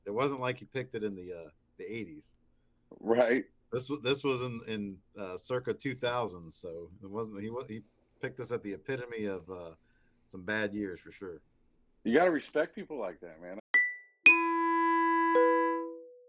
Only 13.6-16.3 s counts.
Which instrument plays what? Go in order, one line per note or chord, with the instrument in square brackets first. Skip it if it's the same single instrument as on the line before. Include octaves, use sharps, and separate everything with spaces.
[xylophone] B6
[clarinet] E4 [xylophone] D#7
[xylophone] B4